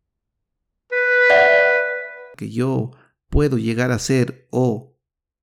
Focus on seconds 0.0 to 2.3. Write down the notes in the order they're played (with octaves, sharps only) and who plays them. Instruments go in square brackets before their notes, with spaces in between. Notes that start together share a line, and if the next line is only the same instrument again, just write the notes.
[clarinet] B4
[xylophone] D5 E5 F#5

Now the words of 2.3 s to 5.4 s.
que yo puedo llegar a ser o